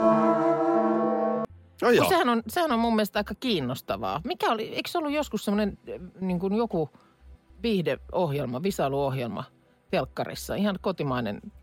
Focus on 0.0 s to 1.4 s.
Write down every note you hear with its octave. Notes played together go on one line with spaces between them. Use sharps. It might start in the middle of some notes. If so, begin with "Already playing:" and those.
Already playing: A3 E4
D#3
D#3
D#3
A3
D#3 B4
A3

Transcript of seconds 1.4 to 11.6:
No Kun joo. sehän, on, sehän on mun mielestä aika kiinnostavaa. Mikä oli, eikö se ollut joskus semmoinen niin kuin joku viihdeohjelma, visailuohjelma telkkarissa, ihan kotimainen